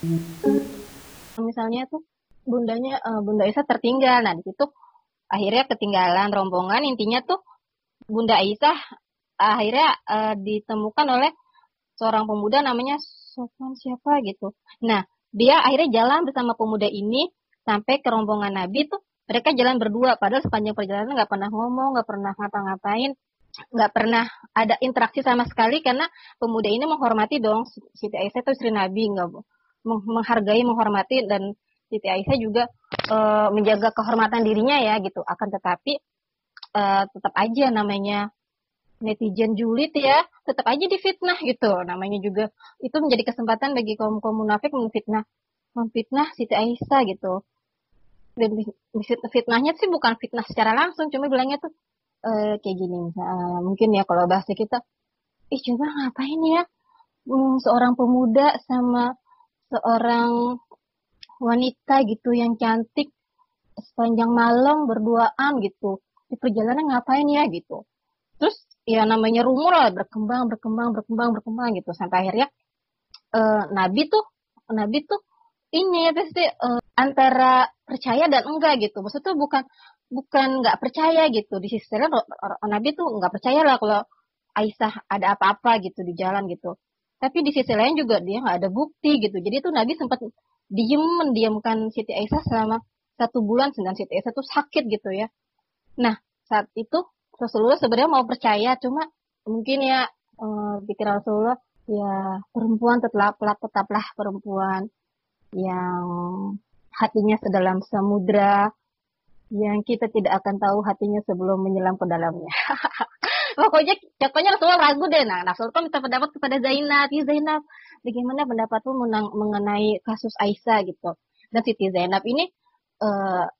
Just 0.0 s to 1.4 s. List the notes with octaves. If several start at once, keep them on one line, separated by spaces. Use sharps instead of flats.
E3
G#3 C#4 G#4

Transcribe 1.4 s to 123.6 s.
misalnya tuh bundanya uh, bunda Aisyah tertinggal. Nah di situ akhirnya ketinggalan rombongan. Intinya tuh bunda Aisyah akhirnya uh, ditemukan oleh seorang pemuda namanya Sofwan siapa gitu. Nah, dia akhirnya jalan bersama pemuda ini sampai ke rombongan Nabi tuh mereka jalan berdua padahal sepanjang perjalanan nggak pernah ngomong nggak pernah ngapa-ngapain nggak pernah ada interaksi sama sekali karena pemuda ini menghormati dong Siti Aisyah itu istri Nabi nggak menghargai menghormati dan Siti Aisyah juga e, menjaga kehormatan dirinya ya gitu akan tetapi e, tetap aja namanya netizen julid ya tetap aja difitnah gitu. Namanya juga itu menjadi kesempatan bagi kaum kaum munafik memfitnah memfitnah Siti Aisyah gitu. Dan fitnahnya sih bukan fitnah secara langsung cuma bilangnya tuh uh, kayak gini uh, mungkin ya kalau bahasa kita ih coba ngapain ya hmm, seorang pemuda sama seorang wanita gitu yang cantik sepanjang malam berduaan gitu di perjalanan ngapain ya? gitu. Terus ya namanya rumor lah berkembang berkembang berkembang berkembang gitu. Sampai akhirnya uh, Nabi tuh Nabi tuh ini ya pasti uh, antara percaya dan enggak gitu. Maksudnya bukan bukan nggak percaya gitu. Di sisi lain Nabi tuh nggak percaya lah kalau Aisyah ada apa-apa gitu di jalan gitu. Tapi di sisi lain juga dia nggak ada bukti gitu. Jadi tuh Nabi sempat diem mendiamkan Siti Aisyah selama satu bulan sedang Siti Aisyah tuh sakit gitu ya. Nah saat itu Rasulullah sebenarnya mau percaya cuma mungkin ya uh, pikir Rasulullah ya perempuan tetaplah tetaplah perempuan yang hatinya sedalam samudra yang kita tidak akan tahu hatinya sebelum menyelam ke dalamnya. pokoknya pokoknya Rasulullah ragu deh. Nah, Rasulullah minta pendapat kepada Zainab. Ya Zainab, bagaimana pendapatmu mengenai kasus Aisyah gitu. Dan Siti Zainab ini uh,